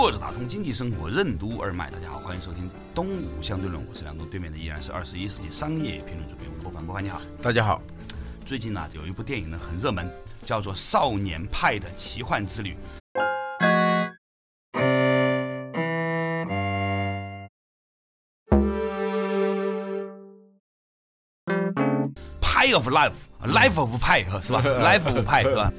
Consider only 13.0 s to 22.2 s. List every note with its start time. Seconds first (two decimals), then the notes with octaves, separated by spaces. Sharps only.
13.15 C5 G#5 F6
13.60 F3 A3 F#4 G#4 B4 D#5 G6 G#6
14.74 C3 D5
15.74 E3
16.47 G2 F5
18.52 C#2 G3 G4 A4
21.47 F3 G3
21.77 C#3 A3 C4 D4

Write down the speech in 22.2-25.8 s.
Pie of Life，Life of Pie 是吧？Life of Pie 是吧？